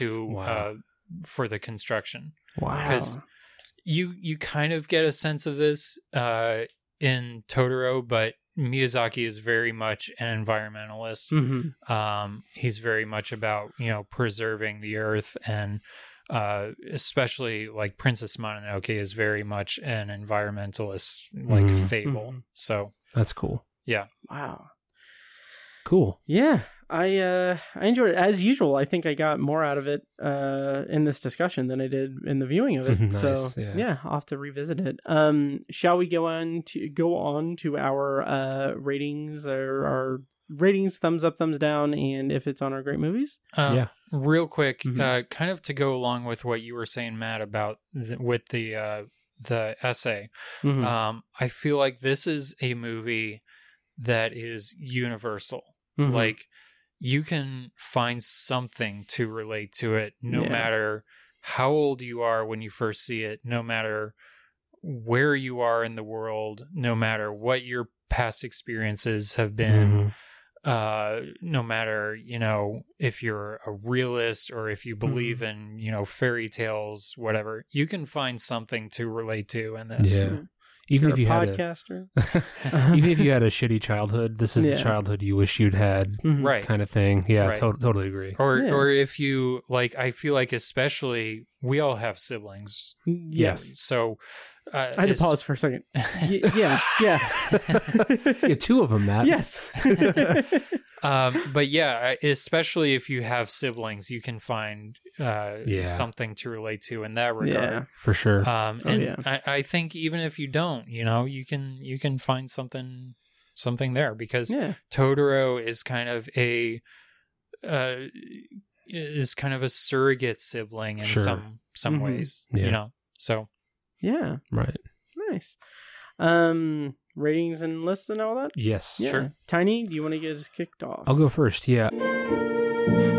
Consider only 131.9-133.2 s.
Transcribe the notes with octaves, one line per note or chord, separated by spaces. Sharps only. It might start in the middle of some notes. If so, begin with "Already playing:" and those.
Already playing: A#3 D4 F4 A4
C5
A#3 D4 F4 A4 A#4
A#2 F3 A3 D4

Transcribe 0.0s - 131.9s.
to Wow. uh, for the construction wow. because you you kind of get a sense of this uh, in Totoro, but Miyazaki is very much an environmentalist. Mhm. Um, he's very much about you know preserving the earth and uh, especially like Princess Mononoke is very much an environmentalist like Mhm. fable. Mhm. So That's cool. yeah, Wow. Cool. Yeah, I uh, I enjoyed it as usual. I think I got more out of it uh, in this discussion than I did in the viewing of it. Nice, so yeah. yeah. I'll have to revisit it. Um, shall we go on to go on to our uh, ratings or our ratings? Thumbs up, thumbs down, and if it's on our great movies. Uh, Yeah. Real quick, Mhm. uh, kind of to go along with what you were saying, Matt, about the, with the uh, the essay. Mhm. Um, I feel like this is a movie that is universal. Mhm. Like you can find something to relate to it, no Yeah. matter how old you are when you first see it, no matter where you are in the world, no matter what your past experiences have been Mhm. uh no matter you know if you're a realist or if you Mm-hmm. believe in you know fairy tales whatever you can find something to relate to in this Yeah. Even You're if a you had a, podcaster. even if you had a shitty childhood, this is Yeah. the childhood you wish you'd had, Mhm. right kind of thing. Yeah, Right. to- totally agree. or Yeah. or if you like i feel like especially we all have siblings Yes. so uh, I had to pause for a second. Y- yeah, yeah. yeah, two of them, Matt. yes. um but yeah especially if you have siblings you can find uh Yeah. something to relate to in that regard yeah. for sure. um Oh, and yeah. I, I think even if you don't you know you can you can find something something there because Yeah. totoro is kind of a uh is kind of a surrogate sibling in Sure. some some Mhm. ways Yeah. you know so Yeah. right. Nice. Um, ratings and lists and all that. Yes. Yeah. Sure. Tiny, do you want to get us kicked off? I'll go first. Yeah.